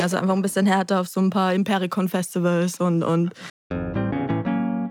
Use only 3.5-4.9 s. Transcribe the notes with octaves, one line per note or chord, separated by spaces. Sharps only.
G#1 F2
A1 A2 G3 C4
F1 E2 C#3 C#4
A2 E3 A3 C#4
F#3 A#3 C#4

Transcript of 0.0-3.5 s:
Also einfach ein bisschen härter auf so ein paar Impericon-Festivals und, und